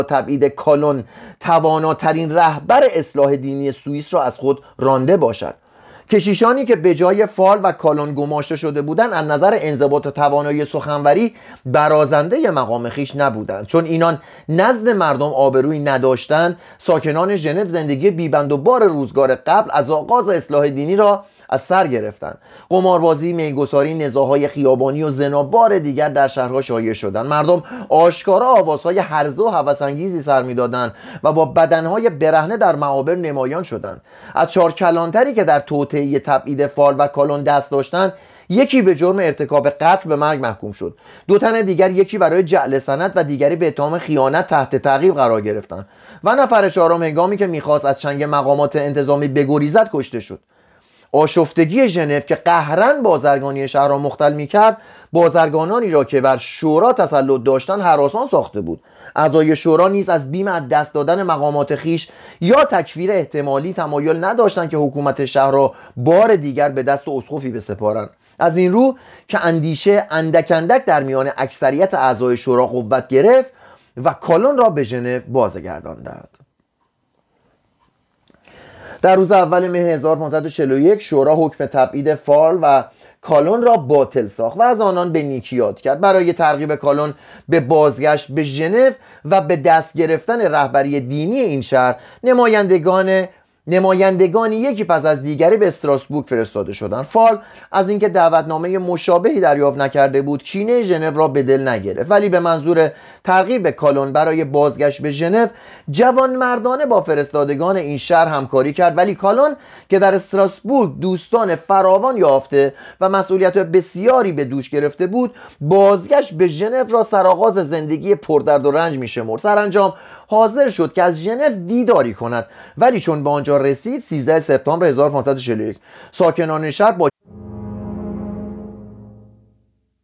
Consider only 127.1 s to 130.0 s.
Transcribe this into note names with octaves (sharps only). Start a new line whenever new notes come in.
B1 F2 A2 G#3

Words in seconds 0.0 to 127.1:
تبعید کالون تواناترین رهبر اصلاح دینی سوئیس را از خود رانده باشد. کشیشانی که به جای فال و کالون گماشته شده بودند از نظر انضباط و توانایی سخنوری برازنده مقام خیش نبودند. چون اینان نزد مردم آبرویی نداشتند ساکنان ژنو زندگی بیبند و بار روزگار قبل از آغاز اصلاح دینی را از سر گرفتن. قماربازی میگساری نزاهای خیابانی و زنا بار دیگر در شهرها شایع شدند مردم آشکارا آوازهای هرزه و هوسانگیزی سر می‌دادند و با بدنهای برهنه در معابر نمایان شدند از چهار کلانتری که در توطئه تبعید فال و کالون دست داشتند یکی به جرم ارتکاب قتل به مرگ محکوم شد. دو تن دیگر یکی برای جعل سند و دیگری به اتهام خیانت تحت تعقیب قرار گرفتند و نفر چهارم هنگامی که می‌خواست از چنگ مقامات انتظامی بگریزد کشته شد. آشفتگی ژنو که قهرن بازرگانی شهر را مختل می‌کرد بازرگانانی را که بر شورا تسلط داشتن حراسان ساخته بود. اعضای شورا نیز از بیم از دست دادن مقامات خیش یا تکفیر احتمالی تمایل نداشتند که حکومت شهر را بار دیگر به دست اسقفی بسپارند. از این رو که اندیشه اندک اندک در میان اکثریت اعضای شورا قوت گرفت و کالون را به ژنو بازگرداندند. در روز اول مه 1541 شورا حکم تبعید فال و کالون را باطل ساخت و از آنان به نیکی یاد کرد. برای ترغیب کالون به بازگشت به ژنو و به دست گرفتن رهبری دینی این شهر نمایندگان نمایندگانی یکی پس از دیگری به استراسبورگ فرستاده شدند فال از اینکه دعوتنامه مشابهی دریافت نکرده بود چینه ژنو را به دل نگرفت. ولی به منظور ترغیب کالون برای بازگشت به ژنو جوان مردانه با فرستادگان این شهر همکاری کرد. ولی کالون که در استراسبورگ دوستان فراوان یافته و مسئولیت بسیاری به دوش گرفته بود بازگشت به ژنو را سرآغاز زندگی پردرد و رنج میشمرد. سرانجام حاضر شد که از ژنو دیداری کند. ولی چون به آنجا رسید 13 سپتامبر 1541 ساکنان شهر با